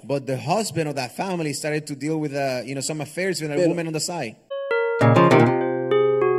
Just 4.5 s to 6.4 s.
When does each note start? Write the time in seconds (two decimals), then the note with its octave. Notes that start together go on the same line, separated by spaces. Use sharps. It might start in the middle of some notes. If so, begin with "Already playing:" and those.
Already playing: C#5
4.71 A#4
5.01 A#2 C#3 D#5
5.16 C#3 F3
5.31 C3 D#3 F4
5.40 A#2
5.46 C3
5.61 C5
5.91 G#4
6.22 F#4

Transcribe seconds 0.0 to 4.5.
but the husband of that family started to deal with, uh, you know, some affairs with a Pero- woman on the side.